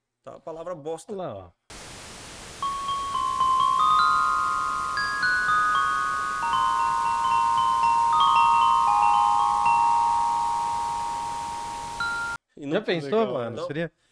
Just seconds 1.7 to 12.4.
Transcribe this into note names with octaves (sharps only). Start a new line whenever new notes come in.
C#6
C#6
C6
C6
C#6
D#6
D#6
F6
G#6
F#6
D#6
C#6
A#5
C6
A#5
A#5
C6
A#5
C6
A#5
D#6
C#6
C6
A#5
A#5
C6
G#5
A#5
C6
C#6
A#5
F6